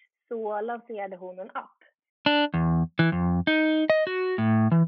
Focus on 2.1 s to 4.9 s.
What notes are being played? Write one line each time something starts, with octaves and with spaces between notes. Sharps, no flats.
D4
E2
E3
F2
D#4
D#5
F#4
A2
E3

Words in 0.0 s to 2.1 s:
så lanserade hon en app